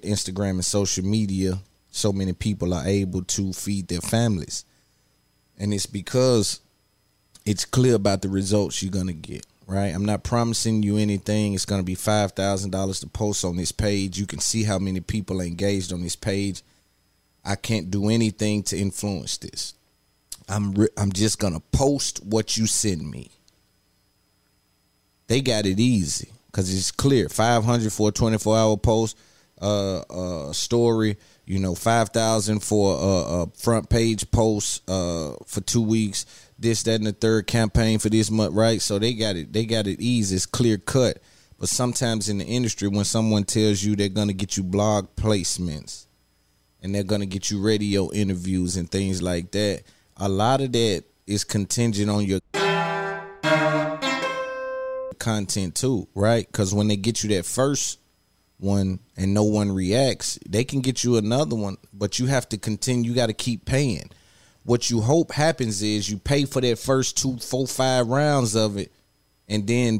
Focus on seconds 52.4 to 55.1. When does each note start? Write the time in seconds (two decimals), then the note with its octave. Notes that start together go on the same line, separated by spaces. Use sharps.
52.54 E3 G3 G4
53.43 D3 D#3 A#3
54.02 C4 E4
54.22 C5